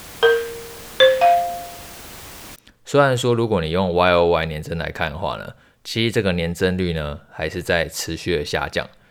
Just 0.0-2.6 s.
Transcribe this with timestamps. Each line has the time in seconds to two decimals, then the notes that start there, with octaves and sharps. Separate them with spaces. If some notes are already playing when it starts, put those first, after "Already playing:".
0.23 A#4
1.00 C5
1.21 F5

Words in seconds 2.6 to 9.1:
虽然说，如果你用 Y O Y 年增来看的话呢，其实这个年增率呢还是在持续的下降。